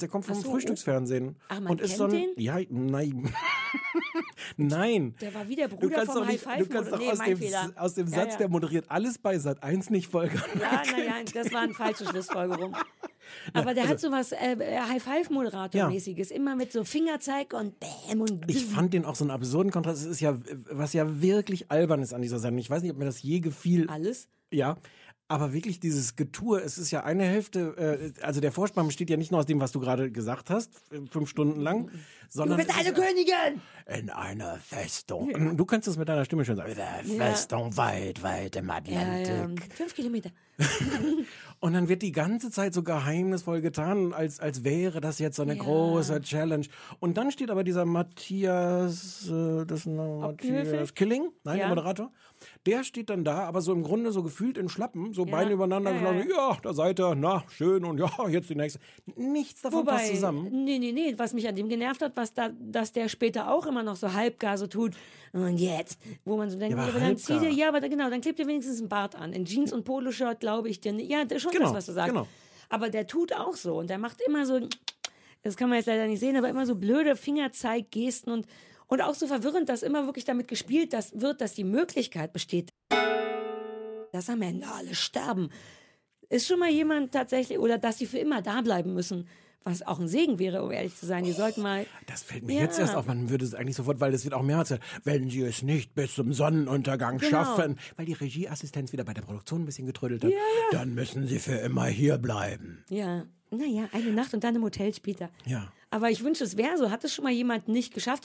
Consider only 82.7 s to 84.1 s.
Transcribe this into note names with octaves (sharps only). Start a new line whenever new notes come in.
A3 B3 G#4 A4 F#5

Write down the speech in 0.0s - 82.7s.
Der kommt vom so. Frühstücksfernsehen. Ach, man und ist kennt so ein, den? Ja, nein. nein. Der war wie der Du Bruder vom High du Five. kannst doch nee, aus dem, aus dem Ja, Satz, ja. der moderiert alles bei Sat 1 nicht folgern. Ja, naja, das war eine falsche Schlussfolgerung. Aber der hat sowas äh, High-Five-Moderator-mäßiges, immer mit so Fingerzeig und Bäm und Ich fand den auch so einen absurden Kontrast. Es ist ja, was ja wirklich albern ist an dieser Sendung. Ich weiß nicht, ob mir das je gefiel. alles. Ja. Aber wirklich dieses Getue, es ist ja eine Hälfte, äh, also der Vorspann besteht ja nicht nur aus dem, was du gerade gesagt hast, f- fünf Stunden lang, Du sondern bist es eine Königin! in einer Festung. Du kannst es mit deiner Stimme schon sagen. In Ja. Festung weit, weit im Ja, Atlantik. ja, fünf Kilometer. Und dann wird die ganze Zeit so geheimnisvoll getan, als, als wäre das jetzt so eine Ja. große Challenge. Und dann steht aber dieser Matthias, äh, das? Matthias Killing, nein, Ja. der Moderator. Der steht dann da, aber so im Grunde so gefühlt in Schlappen, so Ja. Beine übereinander, Ja, ja, ja, da seid ihr, na, schön, und ja, jetzt die nächste. Nichts davon Wobei, passt zusammen. nee, nee, nee, was mich an dem genervt hat, was da, dass der später auch immer noch so halbgar so tut. Und jetzt, wo man so denkt, Ja, aber aber dann zieht er, ja, aber genau, dann klebt er wenigstens ein Bart an. In Jeans und Poloshirt, glaube ich dir nicht. Ja, das ist schon Genau, das, was du sagst. genau. Aber der tut auch so und der macht immer so, das kann man jetzt leider nicht sehen, aber immer so blöde Fingerzeiggesten und, und auch so verwirrend, dass immer wirklich damit gespielt dass, wird, dass die Möglichkeit besteht,